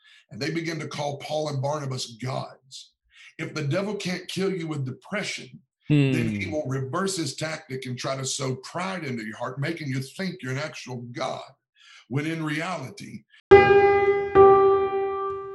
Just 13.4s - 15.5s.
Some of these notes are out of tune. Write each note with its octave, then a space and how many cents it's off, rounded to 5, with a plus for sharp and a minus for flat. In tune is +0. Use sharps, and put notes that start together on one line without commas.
G4 +40
G4 -5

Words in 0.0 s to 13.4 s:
and they begin to call Paul and Barnabas gods. If the devil can't kill you with depression, hmm. then he will reverse his tactic and try to sow pride into your heart, making you think you're an actual God. When in reality,